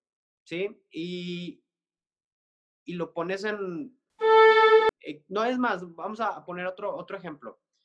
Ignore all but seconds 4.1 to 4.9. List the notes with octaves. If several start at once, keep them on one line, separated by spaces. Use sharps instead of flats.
A4